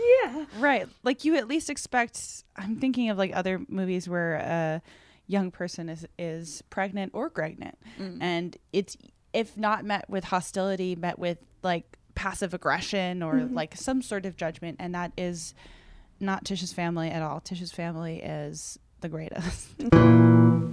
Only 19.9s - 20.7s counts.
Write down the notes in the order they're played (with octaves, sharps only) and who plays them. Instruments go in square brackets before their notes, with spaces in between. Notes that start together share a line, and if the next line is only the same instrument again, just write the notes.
[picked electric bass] A#2 E3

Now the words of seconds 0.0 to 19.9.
Yeah, right. Like you at least expect. I'm thinking of like other movies where. uh young person is is pregnant or pregnant mm. and it's if not met with hostility met with like passive aggression or mm-hmm. like some sort of judgment and that is not Tish's family at all. Tish's family is the greatest.